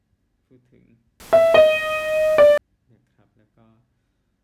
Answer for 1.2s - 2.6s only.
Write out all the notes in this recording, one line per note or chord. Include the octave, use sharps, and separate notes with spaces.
E5
D#5
D5